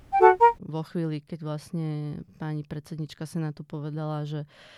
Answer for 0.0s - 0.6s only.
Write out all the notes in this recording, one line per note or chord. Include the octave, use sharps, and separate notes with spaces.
G5
F#4 A4 A5
A#4 A#5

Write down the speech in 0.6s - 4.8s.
Vo chvíli, keď vlastne pani predsednička Senátu povedala, že